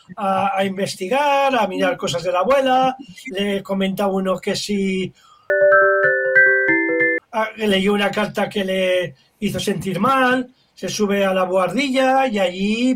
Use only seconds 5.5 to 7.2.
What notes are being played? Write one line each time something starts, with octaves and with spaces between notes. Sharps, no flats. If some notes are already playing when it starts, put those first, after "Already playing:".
Already playing: G4 D5 F#6 A6
D5
E6 G6
G4
C5 F#6 A6
C5
G6 B6
G4
E4 A6 C7
B4
A6 C7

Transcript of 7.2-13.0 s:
leyó una carta que le hizo sentir mal, se sube a la boardilla y allí